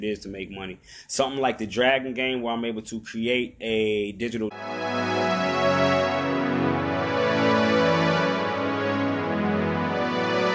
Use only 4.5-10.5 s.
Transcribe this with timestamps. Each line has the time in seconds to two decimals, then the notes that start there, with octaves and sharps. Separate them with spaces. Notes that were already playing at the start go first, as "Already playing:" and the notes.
Already playing: G#2 F#3 B3 E5 G#5
5.16 F#2 C#3 F#3 C#4 C#5 E5
5.92 F#2 C#3 E3 B3
6.66 A2 E3 A3 C#4 B4 D5
7.04 C#5
7.41 F#2 E3 A3 C#4 B4 D5
7.79 B4 D5
8.16 G#2 G#3 C#4
8.55 C#5
8.91 F#2 E3 G#3 B3
9.67 A2 F#3 B3 B4 D5